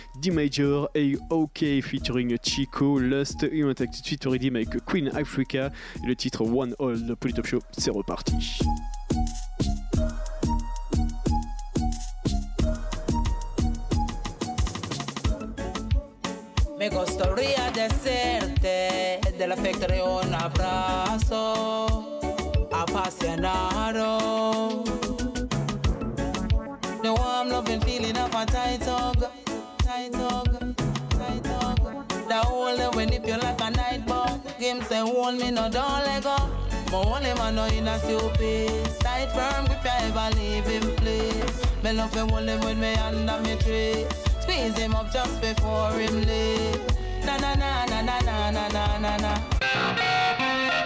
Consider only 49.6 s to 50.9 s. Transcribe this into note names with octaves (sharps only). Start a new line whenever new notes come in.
G4 C5
B1
A#4 F#5
C4
D#5 F5